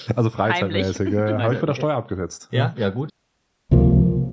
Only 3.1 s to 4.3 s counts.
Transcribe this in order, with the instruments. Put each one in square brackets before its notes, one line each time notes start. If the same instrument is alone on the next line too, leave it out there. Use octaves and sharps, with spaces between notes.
[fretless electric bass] C#2 C3 F3 A#3